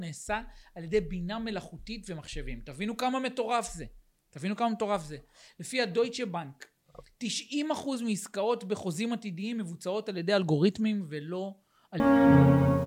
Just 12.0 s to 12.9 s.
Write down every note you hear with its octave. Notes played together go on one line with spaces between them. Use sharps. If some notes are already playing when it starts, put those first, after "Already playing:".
Already playing: A#3 C#4
F2 C#3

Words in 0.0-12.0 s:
נעשה על ידי בינה מלאכותית ומחשבים. תבינו כמה מטורף זה. תבינו כמה מטורף זה. לפי הדויטשה בנק, 90% מעסקאות בחוזים עתידיים מבוצעות על ידי אלגוריתמים ולא על